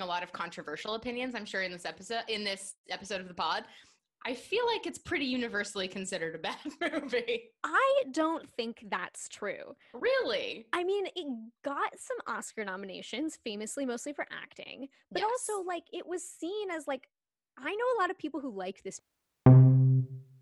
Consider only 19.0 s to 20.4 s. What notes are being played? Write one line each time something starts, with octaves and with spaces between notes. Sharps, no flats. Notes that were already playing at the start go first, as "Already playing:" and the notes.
C3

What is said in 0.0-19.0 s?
lot of controversial opinions. I'm sure in this episode, in this episode of the pod, I feel like it's pretty universally considered a bad movie. I don't think that's true. Really? I mean, it got some Oscar nominations, famously mostly for acting, but Yes. also like it was seen as like I know a lot of people who like this